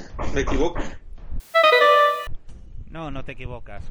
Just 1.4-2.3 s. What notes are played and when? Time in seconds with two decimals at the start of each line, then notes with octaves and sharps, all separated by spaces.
1.55 E5
1.64 D#5
1.72 B4
1.81 D5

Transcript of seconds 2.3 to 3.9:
No, no te equivocas.